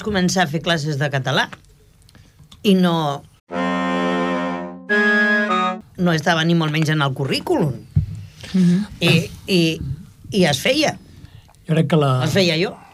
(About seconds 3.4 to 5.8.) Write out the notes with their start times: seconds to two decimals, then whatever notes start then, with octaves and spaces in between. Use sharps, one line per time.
3.52 F2 F#3 C4
4.90 G#3 A3 G#6
5.49 F#3 D#6